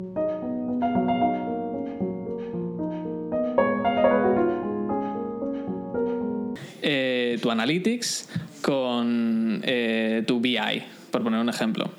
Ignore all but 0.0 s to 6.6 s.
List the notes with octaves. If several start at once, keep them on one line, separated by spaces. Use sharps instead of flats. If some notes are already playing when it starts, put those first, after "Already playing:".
Already playing: F#3
D#4 D#5
B3
B3
F5
F#3 F5
F5
D#4 F5
A#3
C#4
F#3
A#3
F3
D#4
A#3
B3 D#5
G#3 C#5
B3 F5
D#5
C#5
G#3 B4
F#4
D#4 F4
G#3
C#4 G#4
A#3
C#4
F#3
B3 A#4
G#3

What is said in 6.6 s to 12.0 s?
eh, tu Analytics con eh, tu BI, por poner un ejemplo.